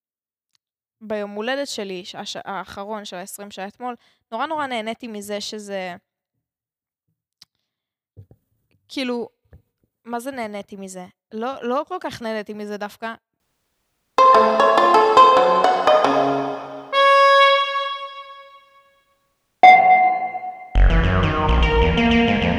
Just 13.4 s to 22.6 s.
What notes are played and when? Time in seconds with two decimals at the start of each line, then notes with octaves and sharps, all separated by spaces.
14.18 C5
14.34 A3
14.60 C#5
14.78 F4
14.94 A4
15.17 C5
15.37 F#3
15.64 F#5
15.87 D#5
16.04 C#3
16.93 C#5
19.63 F#5
20.75 F#1
20.90 E3
21.04 F#2
21.23 D#3
21.49 A#1
21.62 A#4
21.82 E2
21.97 A#3
22.11 A#3
22.27 G#2
22.42 F2